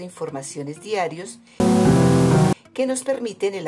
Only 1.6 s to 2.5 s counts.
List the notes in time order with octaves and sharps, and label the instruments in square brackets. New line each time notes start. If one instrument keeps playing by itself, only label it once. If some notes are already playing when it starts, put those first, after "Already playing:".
Already playing: [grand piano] A2 F#3 B3
F2 C3 E3
D#3 F#3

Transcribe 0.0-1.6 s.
informaciones diarios